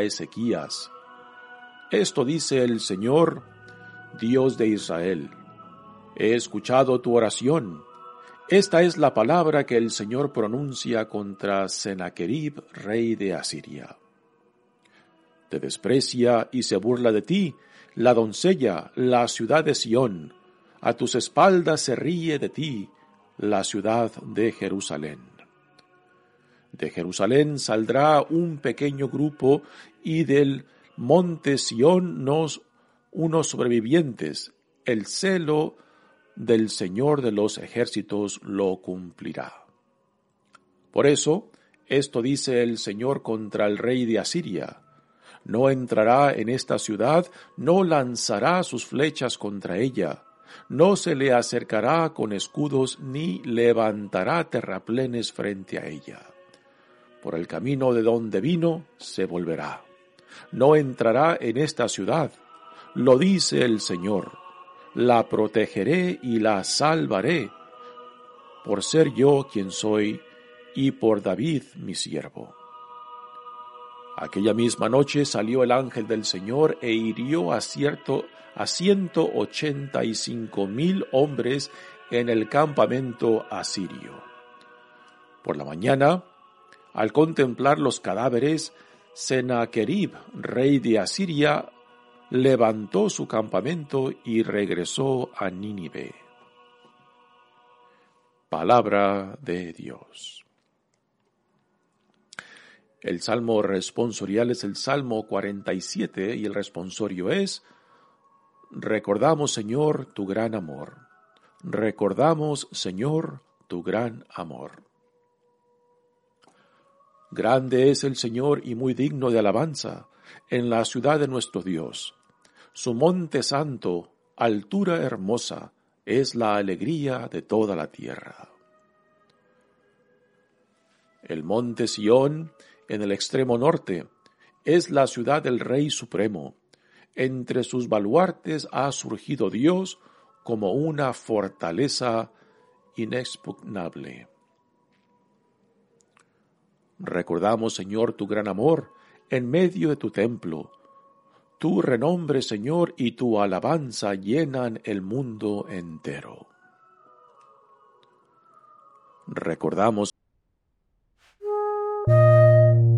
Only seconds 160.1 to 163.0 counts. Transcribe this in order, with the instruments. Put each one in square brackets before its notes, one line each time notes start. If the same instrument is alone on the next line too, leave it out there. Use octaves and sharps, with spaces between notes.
[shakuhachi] G#4
[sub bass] A#2 [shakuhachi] D#5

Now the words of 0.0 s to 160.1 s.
Ezequías, esto dice el Señor, Dios de Israel. He escuchado tu oración. Esta es la palabra que el Señor pronuncia contra Sennacherib, rey de Asiria. Te desprecia y se burla de ti, la doncella, la ciudad de Sión. A tus espaldas se ríe de ti, la ciudad de Jerusalén. De Jerusalén saldrá un pequeño grupo y del monte Sión nos unos sobrevivientes, el celo del Señor de los ejércitos lo cumplirá. Por eso, esto dice el Señor contra el rey de Asiria. No entrará en esta ciudad, no lanzará sus flechas contra ella, no se le acercará con escudos ni levantará terraplenes frente a ella. Por el camino de donde vino se volverá no entrará en esta ciudad. Lo dice el Señor. La protegeré y la salvaré, por ser yo quien soy y por David mi siervo. Aquella misma noche salió el ángel del Señor e hirió a cierto a ciento ochenta y cinco mil hombres en el campamento asirio. Por la mañana, al contemplar los cadáveres, Sennacherib, rey de Asiria, levantó su campamento y regresó a Nínive. Palabra de Dios. El salmo responsorial es el Salmo 47 y el responsorio es Recordamos, Señor, tu gran amor. Recordamos, Señor, tu gran amor. Grande es el Señor y muy digno de alabanza en la ciudad de nuestro Dios. su monte santo, altura hermosa, es la alegría de toda la tierra. El monte Sión, en el extremo norte, es la ciudad del Rey Supremo. Entre sus baluartes ha surgido Dios como una fortaleza inexpugnable. Recordamos, Señor, tu gran amor en medio de tu templo. Tu renombre, Señor, y tu alabanza llenan el mundo entero. Recordamos,